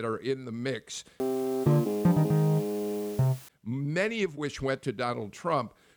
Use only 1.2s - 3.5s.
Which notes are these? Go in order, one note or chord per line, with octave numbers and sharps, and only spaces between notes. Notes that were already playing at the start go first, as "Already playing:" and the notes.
Already playing: C3
A#2 D3
G#2
G2 F3
D#3
G#2
D#3
C3